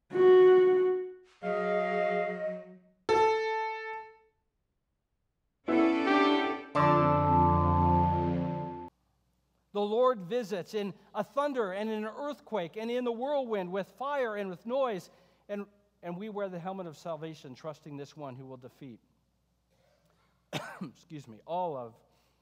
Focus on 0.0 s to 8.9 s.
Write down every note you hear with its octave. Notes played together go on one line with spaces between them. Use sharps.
F#4
F#3 G#4 D#5 F5
A4
B3 C#4 E4 A4 D5
D4 G4
F2 D3 D4 A4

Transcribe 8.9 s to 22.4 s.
The Lord visits in a thunder and in an earthquake and in the whirlwind with fire and with noise. And, and we wear the helmet of salvation, trusting this one who will defeat, excuse me, all of